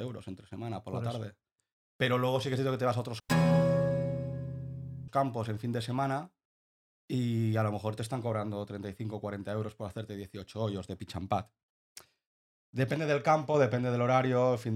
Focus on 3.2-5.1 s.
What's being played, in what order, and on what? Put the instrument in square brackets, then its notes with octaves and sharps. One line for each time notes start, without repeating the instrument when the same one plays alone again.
[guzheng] E2 C3 E4 C#5 G#5